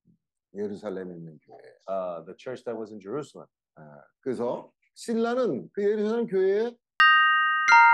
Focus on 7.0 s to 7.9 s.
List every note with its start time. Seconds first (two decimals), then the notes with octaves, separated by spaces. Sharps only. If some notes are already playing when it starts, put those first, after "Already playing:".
Already playing: D#6 G6 A#6 F7
7.68 A#5 F6 C7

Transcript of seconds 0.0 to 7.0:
예루살렘에 있는 교회. uh, the church that was in Jerusalem. 아, 그래서 신라는 그 예루살렘 교회의